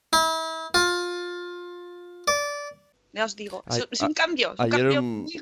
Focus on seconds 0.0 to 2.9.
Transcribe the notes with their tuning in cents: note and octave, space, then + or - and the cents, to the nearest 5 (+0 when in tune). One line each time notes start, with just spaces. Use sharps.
E4 -35
F4 +20
D5 -15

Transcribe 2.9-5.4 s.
Ya os digo, Ay, es, es un a- cambio, es un Ayer cambio un, muy,